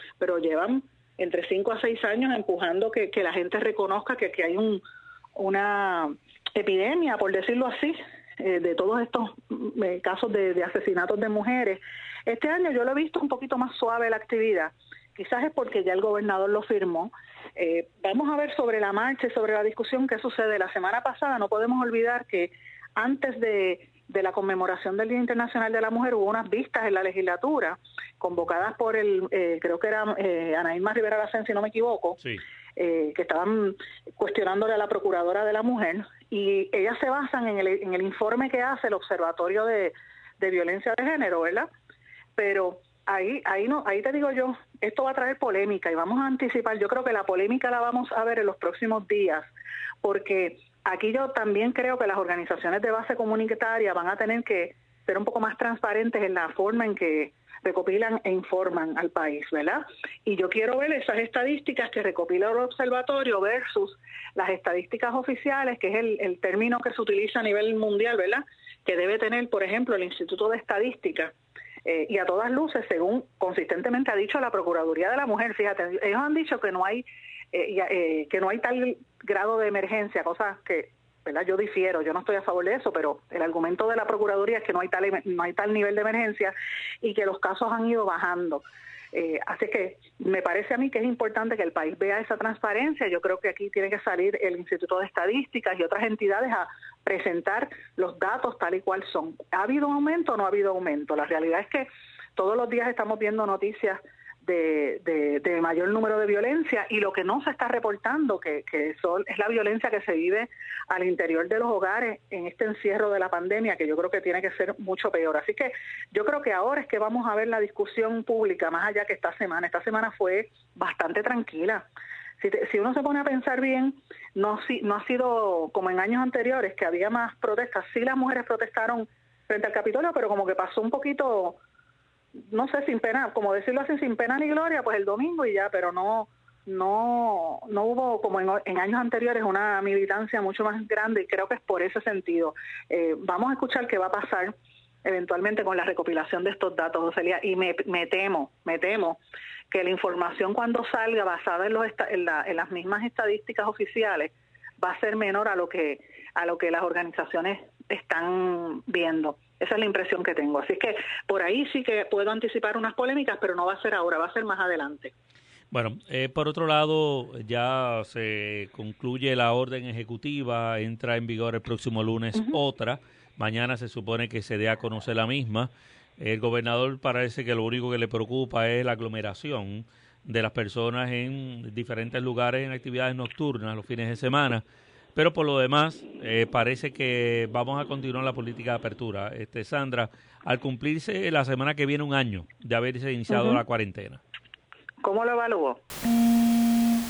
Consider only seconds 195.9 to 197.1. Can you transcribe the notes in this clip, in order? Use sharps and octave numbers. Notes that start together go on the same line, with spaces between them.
A#3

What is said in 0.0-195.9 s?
Pero llevan entre cinco a seis años empujando que, la gente reconozca que, que hay un, una epidemia, por decirlo así, eh, de todos estos mm, eh, casos de, de asesinatos de mujeres. Este año yo lo he visto un poquito más suave la actividad quizás es porque ya el gobernador lo firmó. Eh, vamos a ver sobre la marcha y sobre la discusión que sucede. La semana pasada no podemos olvidar que antes de, la conmemoración del Día Internacional de la Mujer hubo unas vistas en la legislatura convocadas por el, eh, creo que era eh, Ana Irma Rivera Lacen, si no me equivoco, eh, que estaban cuestionándole a la Procuradora de la Mujer y ellas se basan en el, en el informe que hace el Observatorio de, de Violencia de Género, ¿verdad? Pero ahí, ahí no, ahí te digo yo, esto va a traer polémica y vamos a anticipar. Yo creo que la polémica la vamos a ver en los próximos días, porque aquí yo también creo que las organizaciones de base comunitaria van a tener que ser un poco más transparentes en la forma en que recopilan e informan al país, ¿verdad? Y yo quiero ver esas estadísticas que recopila el observatorio versus las estadísticas oficiales, que es el, el término que se utiliza a nivel mundial, ¿verdad? Que debe tener, por ejemplo, el Instituto de Estadística Eh, y a todas luces, según consistentemente ha dicho la Procuraduría de la Mujer, fíjate, ellos han dicho que no hay eh, eh, que no hay tal grado de emergencia, cosa que ¿verdad? yo difiero, yo no estoy a favor de eso, pero el argumento de la Procuraduría es que no hay tal, no hay tal nivel de emergencia y que los casos han ido bajando. Eh, así que me parece a mí que es importante que el país vea esa transparencia. Yo creo que aquí tiene que salir el Instituto de Estadísticas y otras entidades a presentar los datos tal y cual son. ¿Ha habido aumento o no ha habido aumento? La realidad es que todos los días estamos viendo noticias de, de, mayor número de violencia y lo que no se está reportando, que, que es la violencia que se vive al interior de los hogares en este encierro de la pandemia, que yo creo que tiene que ser mucho peor. Así que yo creo que ahora es que vamos a ver la discusión pública, más allá que esta semana. Esta semana fue bastante tranquila. Si, si uno se pone a pensar bien, no, ha sido como en años anteriores, que había más protestas. Sí las mujeres protestaron frente al Capitolio, pero como que pasó un poquito no sé, sin pena, como decirlo así, sin pena ni gloria, pues el domingo y ya, pero no no no hubo como en, años anteriores una militancia mucho más grande y creo que es por ese sentido. Eh, vamos a escuchar qué va a pasar eventualmente con la recopilación de estos datos, Joselia, y me, me temo, me temo que la información cuando salga basada en, los en, en las mismas estadísticas oficiales va a ser menor a lo que a lo que las organizaciones están viendo. Esa es la impresión que tengo. Así que por ahí sí que puedo anticipar unas polémicas, pero no va a ser ahora, va a ser más adelante. Bueno, eh, por otro lado, ya se concluye la orden ejecutiva, entra en vigor el próximo lunes otra. Mañana se supone que se dé a conocer la misma. El gobernador parece que lo único que le preocupa es la aglomeración de las personas en diferentes lugares en actividades nocturnas los fines de semana. Pero por lo demás, eh, parece que vamos a continuar la política de apertura. Este, Sandra, al cumplirse la semana que viene un año de haberse iniciado la cuarentena. ¿Cómo lo evaluó?